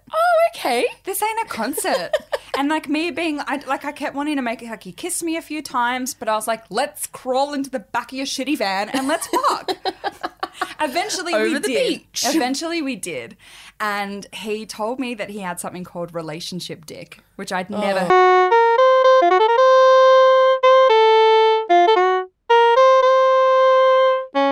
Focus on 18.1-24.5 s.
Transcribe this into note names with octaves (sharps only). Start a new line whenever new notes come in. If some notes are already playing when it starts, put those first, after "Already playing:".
Already playing: F#4
A#4
C5
C5
F4
F#4
A4
A#4
C5
C5
A4
F4
A4
F#4
A#4
C5
C5
C#4